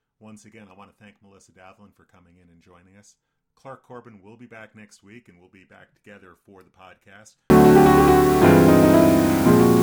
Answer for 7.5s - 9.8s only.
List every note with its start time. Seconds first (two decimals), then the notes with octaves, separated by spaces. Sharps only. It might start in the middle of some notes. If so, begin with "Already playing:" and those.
Already playing: D2 D3 F#3 A3 C4 F#4
7.64 F#4
7.75 G4
7.86 F#4
7.98 G4
8.08 F#4
8.42 G2 E3 G#3 C4 F4
8.68 D#4
8.83 D#4
8.93 E4
9.45 A#2 F3 G#3 C4 F4
9.59 F#4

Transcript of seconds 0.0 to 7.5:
Once again, I want to thank Melissa Davlin for coming in and joining us. Clark Corbin will be back next week, and we'll be back together for the podcast.